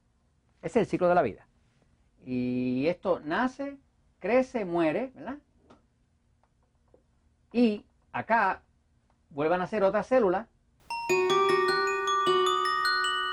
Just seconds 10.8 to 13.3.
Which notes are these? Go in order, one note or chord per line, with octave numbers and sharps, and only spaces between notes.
A#5
F#4 D#7
G4 D6
F#4 A#6
G4 F#6
D#7
D6
F#4 F#7
D#6
A#6
F#6
F#7